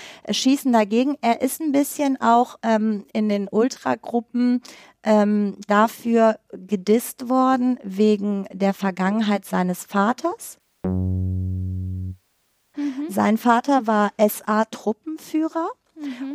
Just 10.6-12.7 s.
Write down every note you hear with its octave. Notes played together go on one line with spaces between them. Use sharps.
F#2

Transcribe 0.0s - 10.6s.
äh, schießen dagegen. Er ist ein bisschen auch ähm, in den Ultragruppen ähm, dafür gedisst worden wegen der Vergangenheit seines Vaters.